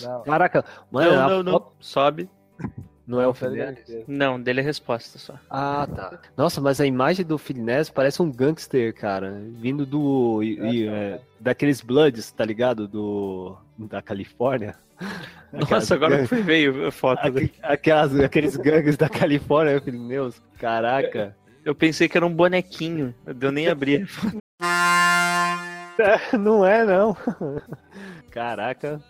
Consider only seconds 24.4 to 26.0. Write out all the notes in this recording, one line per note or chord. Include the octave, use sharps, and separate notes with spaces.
F3 F4